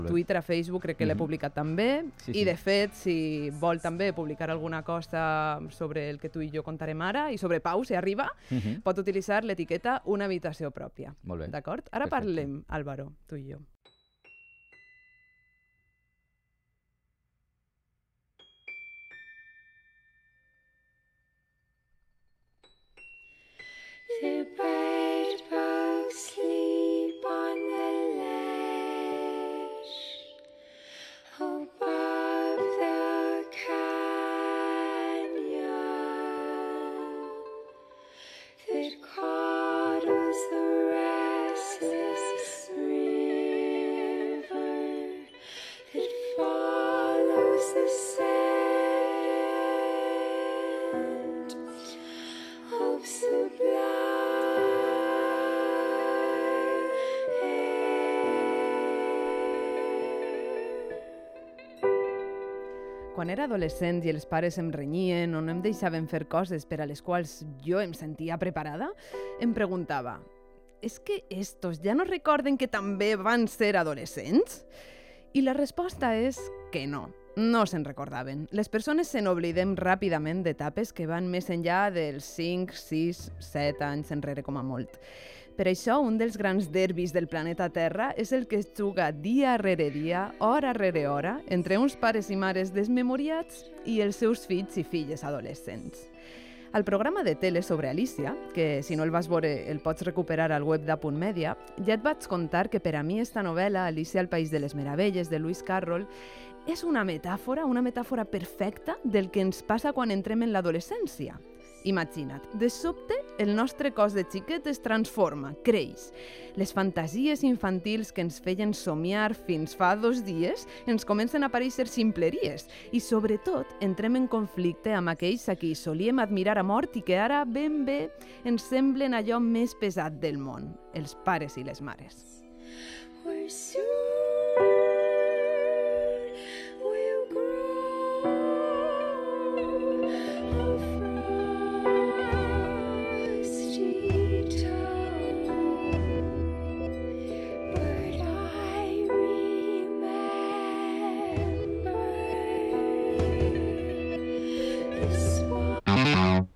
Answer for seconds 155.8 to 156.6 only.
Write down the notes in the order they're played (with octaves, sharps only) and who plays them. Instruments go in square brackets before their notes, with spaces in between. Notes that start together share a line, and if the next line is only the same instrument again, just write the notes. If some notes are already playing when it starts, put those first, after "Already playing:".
[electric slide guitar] G2
C3
D3
F#2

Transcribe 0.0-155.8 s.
Twitter, a Facebook, crec que l'he Mhm. publicat també. Sí, I, sí. de fet, si vol també publicar alguna cosa sobre el que tu i jo contarem ara, i sobre Pau, si arriba, Mhm. pot utilitzar l'etiqueta una habitació pròpia. Molt bé. D'acord? Ara Perfecte. parlem, Álvaro, tu i jo. The bedbugs Quan era adolescent i els pares em renyien o no em deixaven fer coses per a les quals jo em sentia preparada, em preguntava «És que estos ja no recorden que també van ser adolescents?» I la resposta és que no, no se'n recordaven. Les persones se n'oblidem ràpidament d'etapes que van més enllà dels 5, 6, 7 anys enrere com a molt. Per això, un dels grans derbis del planeta Terra és el que es juga dia rere dia, hora rere hora, entre uns pares i mares desmemoriats i els seus fills i filles adolescents. Al programa de tele sobre Alicia, que si no el vas veure el pots recuperar al web d'Apunt Media, ja et vaig contar que per a mi esta novel·la, Alicia al País de les Meravelles, de Lewis Carroll, és una metàfora, una metàfora perfecta del que ens passa quan entrem en l'adolescència. Imagina't, de sobte el nostre cos de xiquet es transforma, creix. Les fantasies infantils que ens feien somiar fins fa dos dies ens comencen a aparèixer ximpleries i, sobretot, entrem en conflicte amb aquells a qui solíem admirar a mort i que ara ben bé ens semblen allò més pesat del món, els pares i les mares. where soon